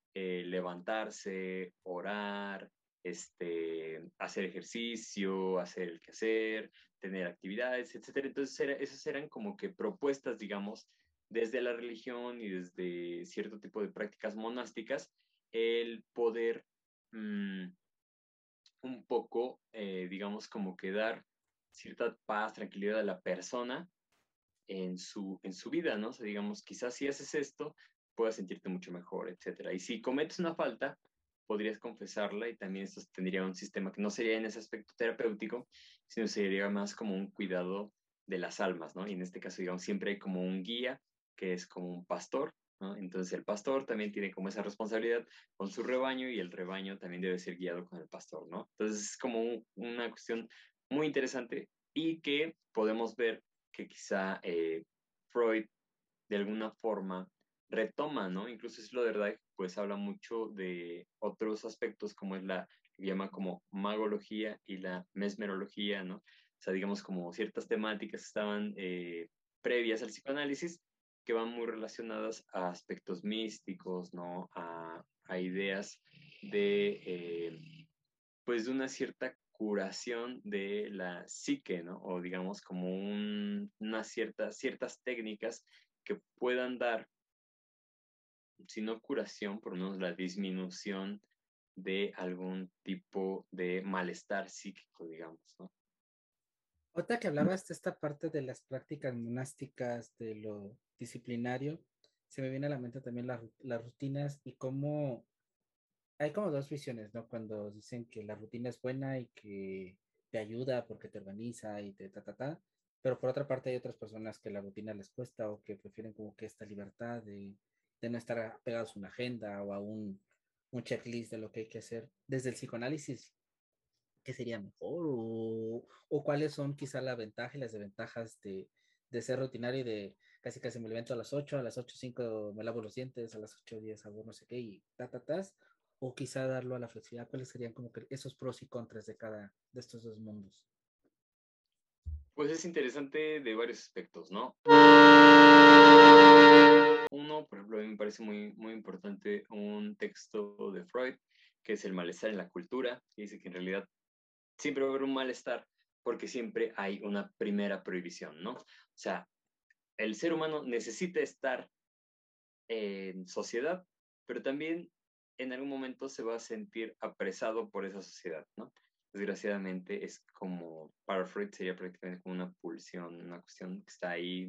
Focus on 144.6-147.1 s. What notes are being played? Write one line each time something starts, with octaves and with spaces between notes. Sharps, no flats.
D3 A#4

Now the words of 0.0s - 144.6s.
Eh, levantarse, orar, este, hacer ejercicio, hacer el quehacer, tener actividades, etc. Entonces, esas eran como que propuestas, digamos, desde la religión y desde cierto tipo de prácticas monásticas, el poder mmm, un poco, eh, digamos, como que dar cierta paz, tranquilidad a la persona en su, en su vida, ¿no? O sea, digamos, quizás si haces esto, puedas sentirte mucho mejor, etcétera. Y si cometes una falta, podrías confesarla y también esto tendría un sistema que no sería en ese aspecto terapéutico, sino sería más como un cuidado de las almas, ¿no? Y en este caso, digamos, siempre hay como un guía que es como un pastor, ¿no? Entonces el pastor también tiene como esa responsabilidad con su rebaño y el rebaño también debe ser guiado con el pastor, ¿no? Entonces es como un, una cuestión muy interesante y que podemos ver que quizá eh, Freud de alguna forma retoma, ¿no? Incluso Sloterdijk pues habla mucho de otros aspectos como es la llama como magología y la mesmerología, ¿no? O sea, digamos como ciertas temáticas estaban eh, previas al psicoanálisis que van muy relacionadas a aspectos místicos, ¿no? A, ideas de, eh, pues, de una cierta curación de la psique, ¿no? O digamos como una cierta, ciertas técnicas que puedan dar, si no curación, por lo menos la disminución de algún tipo de malestar psíquico, digamos, ¿no? Otra que hablabas de esta parte de las prácticas monásticas, de lo disciplinario, se me viene a la mente también las rutinas y cómo hay como dos visiones, ¿no? Cuando dicen que la rutina es buena y que te ayuda porque te organiza y te ta, ta, ta, pero por otra parte hay otras personas que la rutina les cuesta o que prefieren como que esta libertad de, de no estar pegados a una agenda o a un, un checklist de lo que hay que hacer. Desde el psicoanálisis, ¿qué sería mejor? ¿O, o cuáles son quizá las ventajas y las desventajas de, de ser rutinario y de casi casi me levanto a las 8, a las 8, 5 me lavo los dientes, a las 8, 10 hago no sé qué y ta, ta, ta, o quizá darlo a la flexibilidad, ¿cuáles serían como que esos pros y contras de cada de estos dos mundos? Pues es interesante de varios aspectos, ¿no?